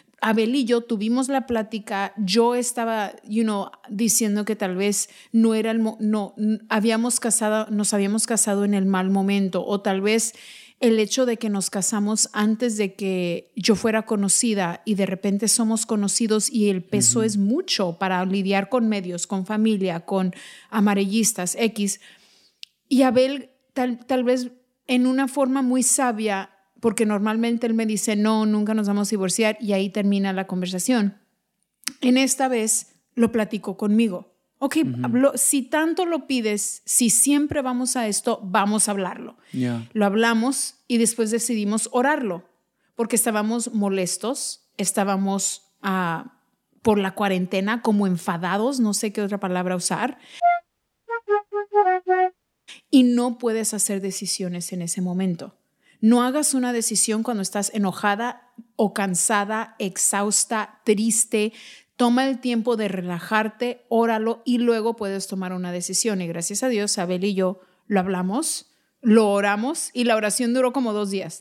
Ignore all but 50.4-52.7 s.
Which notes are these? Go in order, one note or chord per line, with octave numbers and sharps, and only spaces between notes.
F5
A#4
G#4
G#4
G#4
F#4
F#4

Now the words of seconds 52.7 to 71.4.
y no puedes hacer decisiones en ese momento. No hagas una decisión cuando estás enojada o cansada, exhausta, triste. Toma el tiempo de relajarte, óralo y luego puedes tomar una decisión. Y gracias a Dios, Abel y yo lo hablamos, lo oramos y la oración duró como dos días.